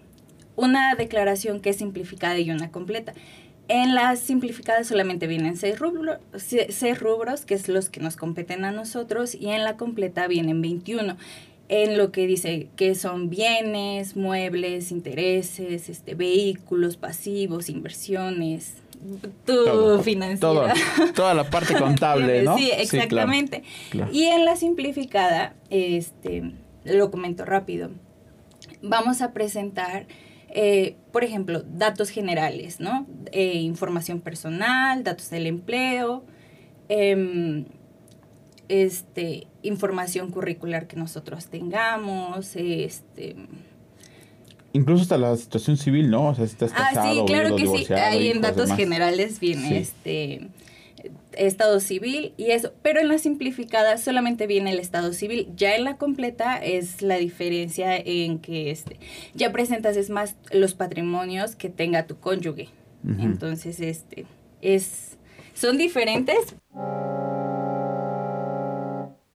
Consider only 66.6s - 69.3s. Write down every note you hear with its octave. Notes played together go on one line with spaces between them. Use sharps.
C#3 G3 C4 C#4